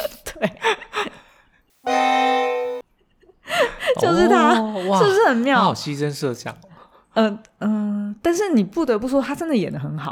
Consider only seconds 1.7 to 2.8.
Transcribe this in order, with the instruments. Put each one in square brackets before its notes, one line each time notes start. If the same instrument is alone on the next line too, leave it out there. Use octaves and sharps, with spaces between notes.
[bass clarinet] C4 [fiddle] A4 D#5 [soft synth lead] B4 [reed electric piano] F#5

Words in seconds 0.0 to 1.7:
对。